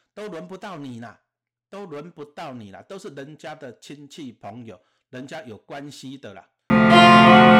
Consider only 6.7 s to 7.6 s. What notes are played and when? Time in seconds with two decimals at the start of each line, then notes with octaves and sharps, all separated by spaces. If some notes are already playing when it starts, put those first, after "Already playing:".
Already playing: D2 C3 F3
6.91 F4
7.29 F#4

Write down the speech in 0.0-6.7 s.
都轮不到你啦，都轮不到你了，都是人家的亲戚朋友，人家有关系的啦。